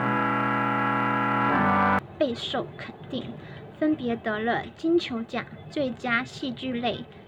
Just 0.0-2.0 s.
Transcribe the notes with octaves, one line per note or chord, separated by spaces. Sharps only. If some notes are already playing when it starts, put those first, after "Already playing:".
Already playing: B2 G#3 C#4 E4
F#2 D3 G3 B3 D4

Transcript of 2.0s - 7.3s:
备受肯定，分别得了金球奖最佳戏剧类